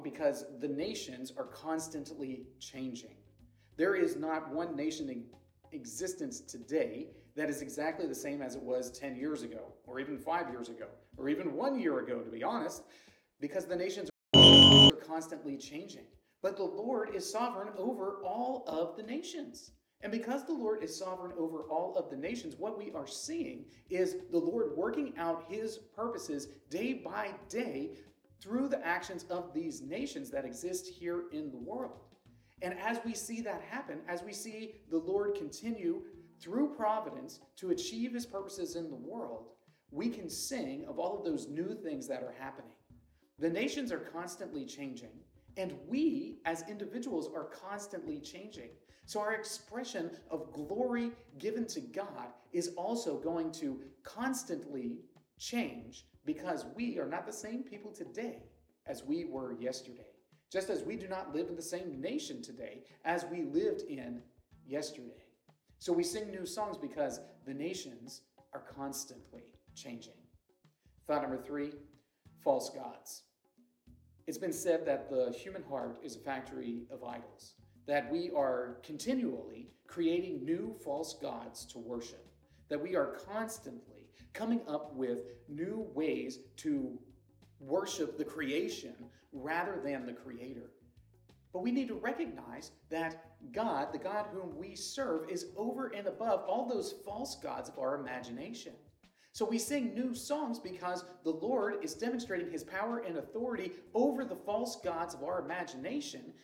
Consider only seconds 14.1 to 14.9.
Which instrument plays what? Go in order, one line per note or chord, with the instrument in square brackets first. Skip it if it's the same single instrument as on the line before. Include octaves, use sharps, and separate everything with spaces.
[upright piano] F#1 F#2 C#3 [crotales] F#7
[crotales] G7
F#7
G7
[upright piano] C#3 [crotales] F#7